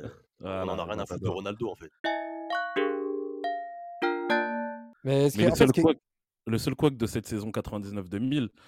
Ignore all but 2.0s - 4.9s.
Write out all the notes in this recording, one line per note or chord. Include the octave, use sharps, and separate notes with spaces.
E4 D#5 E5 G#5
F5 C#6 F#6
D4 G4 G#4 A#4
F5
D4 F4 A#4 G5 F6
A#3 D5 A5 F#6 G6 A6